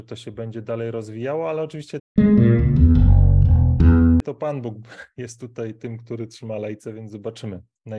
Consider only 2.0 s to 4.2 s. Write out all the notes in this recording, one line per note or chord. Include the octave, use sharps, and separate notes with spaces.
G#3
A#2
C#2
E2
F#1
E1
E2